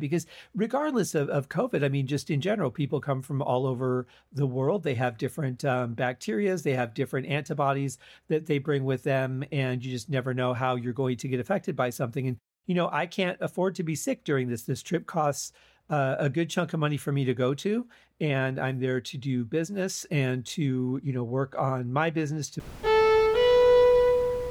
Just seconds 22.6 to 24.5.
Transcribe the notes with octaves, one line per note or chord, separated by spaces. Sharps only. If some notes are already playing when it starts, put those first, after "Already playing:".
A4
B4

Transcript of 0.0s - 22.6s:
Because regardless of, of COVID, I mean, just in general, people come from all over the world. They have different um, bacterias, they have different antibodies that they bring with them, and you just never know how you're going to get affected by something. And you know, I can't afford to be sick during this. This trip costs uh, a good chunk of money for me to go to, and I'm there to do business and to you know work on my business to